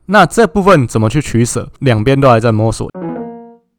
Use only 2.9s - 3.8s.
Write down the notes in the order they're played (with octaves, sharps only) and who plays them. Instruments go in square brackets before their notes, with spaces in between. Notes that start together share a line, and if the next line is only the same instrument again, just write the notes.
[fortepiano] F#3
E3
B3
A#3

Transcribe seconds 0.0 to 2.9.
那这部分怎么去取舍？两边都还在摸索。